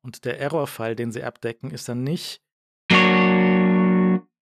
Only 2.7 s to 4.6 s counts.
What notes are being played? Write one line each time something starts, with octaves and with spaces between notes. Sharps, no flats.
F#3 A#3 D4 F#4 C#5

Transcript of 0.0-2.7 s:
Und der Errorfall, den sie abdecken, ist dann nicht,